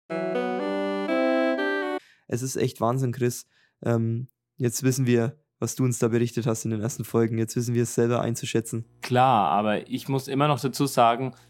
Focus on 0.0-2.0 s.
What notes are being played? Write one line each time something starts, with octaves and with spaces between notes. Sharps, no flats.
E3 F#3
B3
G3 D4
C4 E4
D4 G4
F#4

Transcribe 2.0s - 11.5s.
Es ist echt Wahnsinn, Chris. Ähm, jetzt wissen wir, was du uns da berichtet hast in den ersten Folgen. Jetzt wissen wir es selber einzuschätzen. Klar, aber ich muss immer noch dazu sagen,